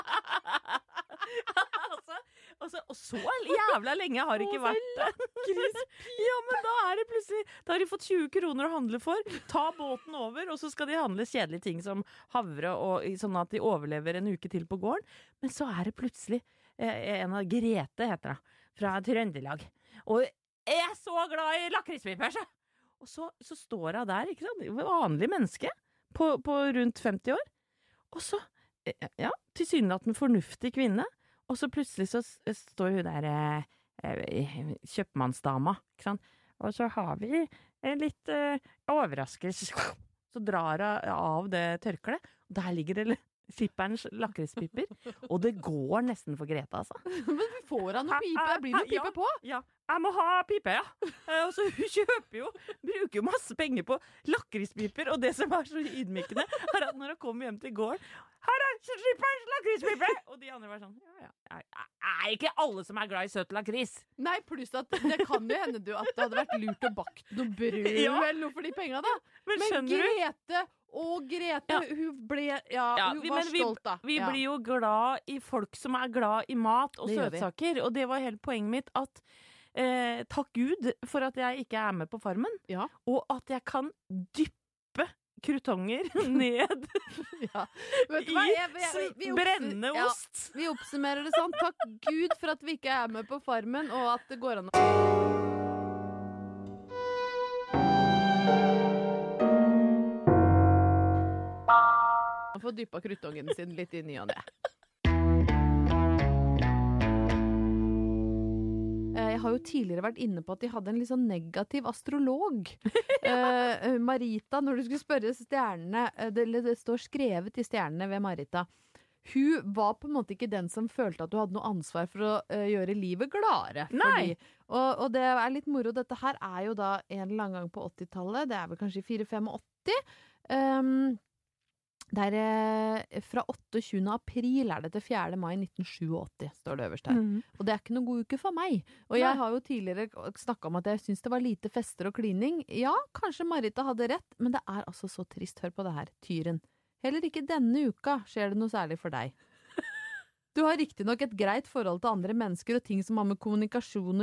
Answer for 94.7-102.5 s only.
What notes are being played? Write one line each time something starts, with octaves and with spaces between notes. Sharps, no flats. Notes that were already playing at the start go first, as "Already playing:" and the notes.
G2 G#3 A#3 F#4
B4
E2 C#3 E3 F#3 G3 G5
D3 A#4
A3 A#3 F#4 D#5
F#1
F5 A#5 D6 E6 F6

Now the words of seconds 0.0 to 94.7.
altså, altså, og så jævla lenge har det ikke vært det. Ja, men da er det plutselig Da har de fått 20 kroner å handle for. Ta båten over, og så skal de handle kjedelige ting som havre, og, sånn at de overlever en uke til på gården. Men så er det plutselig eh, en av Grete, heter hun, fra Trøndelag. Og jeg er så glad i lakrispiper, så! Og så, så står hun der, ikke sant, vanlig menneske, på, på rundt 50 år. Og så, eh, ja, tilsynelatende fornuftig kvinne. Og så plutselig så står hun der eh, eh, kjøpmannsdama, ikke sant. Og så har vi en litt eh, overraskelse. Så drar hun av det tørkleet, og der ligger det skipperens lakrispiper. Og det går nesten for Grete, altså. Men får han noe pipe? Blir det noe pipe på? Ja. Jeg må ha pipe, ja. Eh, Og så hun kjøper jo, bruker jo masse penger på lakrispiper, og det som er så ydmykende, er at når hun kommer hjem til gården her er skippers lakrispipe! Og de andre var sånn Ja, ja. Er- ikke alle som er glad i søt lakris? Nei, pluss at det kan jo hende du at det hadde vært lurt å bakt noe brød Ja. eller noe for de penga, da. Men Men? Grete og Grete, Ja. hun ble Ja, Ja, hun vi- var vi- stolt, da. Vi ja. blir jo glad i folk som er glad i mat og Det søtsaker, og det var hele poenget mitt at eh, takk Gud for at jeg ikke er med på Farmen, Ja. og at jeg kan dyppe krutonger ned ja. I brennende ja, ost. Vi oppsummerer det sånn. Takk Gud for at vi ikke er med på Farmen, og at det går an